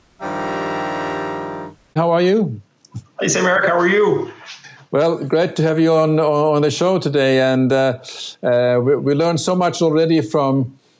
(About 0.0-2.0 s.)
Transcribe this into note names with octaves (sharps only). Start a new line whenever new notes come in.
G2 D#3 F3 G3 E5 A#5